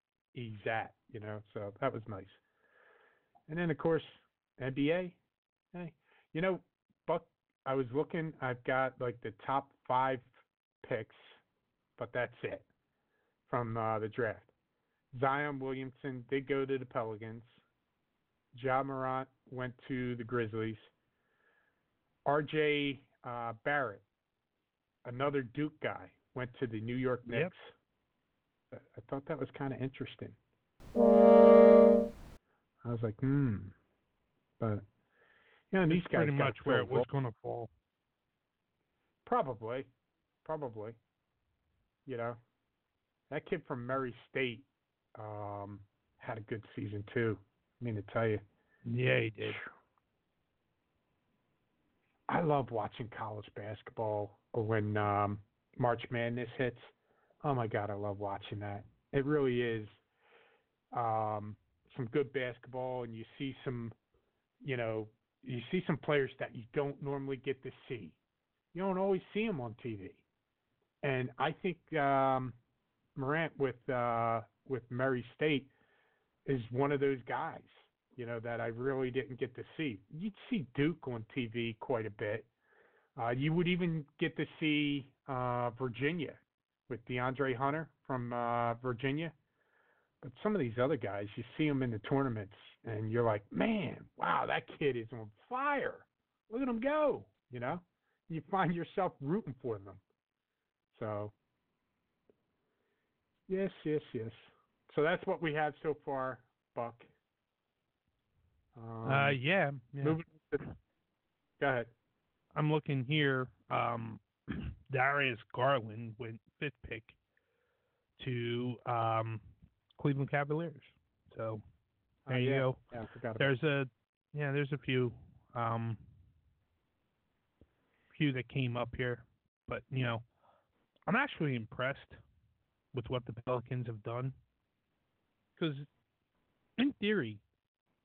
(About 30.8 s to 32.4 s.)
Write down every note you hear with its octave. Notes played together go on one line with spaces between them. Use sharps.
G#3 A#3 D5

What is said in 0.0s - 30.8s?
he's at, you know. So that was nice. And then of course NBA. Hey, you know, Buck. I was looking. I've got like the top five picks, but that's it from uh, the draft. Zion Williamson did go to the Pelicans. Ja Morant went to the Grizzlies. R.J. Uh, Barrett, another Duke guy, went to the New York Knicks. I I thought that was kind of interesting.